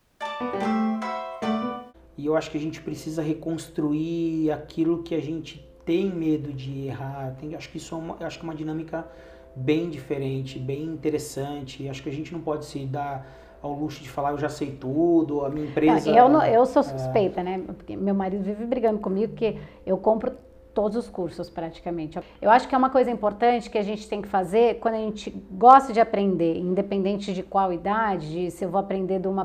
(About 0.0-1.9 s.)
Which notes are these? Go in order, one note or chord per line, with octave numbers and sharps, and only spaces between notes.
D5 A5 D6
B3
G3
A3 G4 C5 E5
F#4 C5 E5 B5
A3 D5 F#5 B5 D6
B3